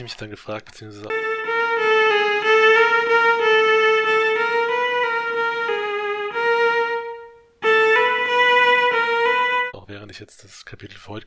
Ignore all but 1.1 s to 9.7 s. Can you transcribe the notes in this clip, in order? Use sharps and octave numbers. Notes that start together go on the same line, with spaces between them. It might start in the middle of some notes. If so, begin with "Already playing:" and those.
Already playing: A4
A#4
A4
G#4
A4
A#4
A#4
A4
A4
A#4
B4
A#4
A#4
G#4
A#4
A4
B4
B4
A#4
B4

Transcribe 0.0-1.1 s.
mich dann gefragt, beziehungsweise